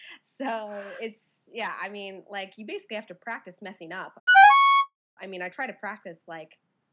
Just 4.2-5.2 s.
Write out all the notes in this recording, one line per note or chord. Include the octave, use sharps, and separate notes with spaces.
F#6
G5
G#5
C#6